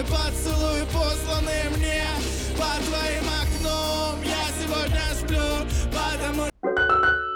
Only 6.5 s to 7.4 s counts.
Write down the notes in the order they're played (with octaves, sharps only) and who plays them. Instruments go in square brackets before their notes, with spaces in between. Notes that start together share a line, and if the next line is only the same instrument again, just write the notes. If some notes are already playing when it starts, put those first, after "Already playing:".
[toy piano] C#4 F#4 A4 C#5
[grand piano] F#6
E6
F#6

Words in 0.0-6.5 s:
поцелуй, посланные мне. Под твоим окном я сегодня сплю Потому